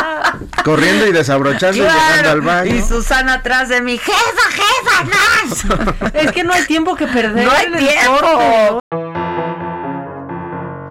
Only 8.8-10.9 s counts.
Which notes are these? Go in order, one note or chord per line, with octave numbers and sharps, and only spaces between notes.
E3
F2
E3
F2
C#3
F#1
F2
F#1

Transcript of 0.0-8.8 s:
Corriendo y desabrochando y llegando al baño. Y Susana atrás de mi jefa, jefa, más. es que no hay tiempo que perder. No hay tiempo.